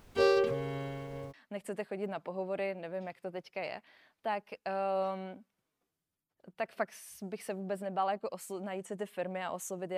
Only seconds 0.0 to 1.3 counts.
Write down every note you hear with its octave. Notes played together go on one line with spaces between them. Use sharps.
G4 A#4 C#5
C#3